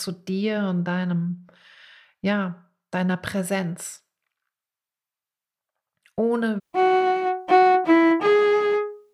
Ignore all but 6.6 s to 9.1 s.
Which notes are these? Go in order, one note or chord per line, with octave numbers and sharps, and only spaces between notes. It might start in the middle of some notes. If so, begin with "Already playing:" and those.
F#4
F#4
E4
G#4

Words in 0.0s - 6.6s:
zu dir und deinem, ja, deiner Präsenz ohne